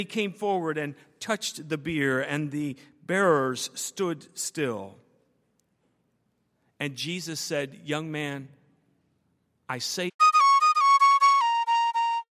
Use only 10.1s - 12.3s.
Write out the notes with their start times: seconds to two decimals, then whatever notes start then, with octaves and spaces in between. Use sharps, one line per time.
10.20 D#6
10.33 D#6
10.40 C#6
10.61 D#6
10.75 D#6
10.81 C#6
11.00 C#6
11.21 C#6
11.41 A#5
11.67 A#5
11.94 A#5